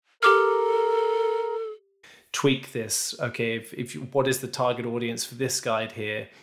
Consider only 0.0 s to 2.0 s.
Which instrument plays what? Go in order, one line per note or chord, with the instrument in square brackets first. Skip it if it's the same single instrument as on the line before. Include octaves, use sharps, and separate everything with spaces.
[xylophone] G4 D6 F6 [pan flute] A4 [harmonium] A#4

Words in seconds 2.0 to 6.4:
tweak this. Okay, if, if you, what is the target audience for this guide here?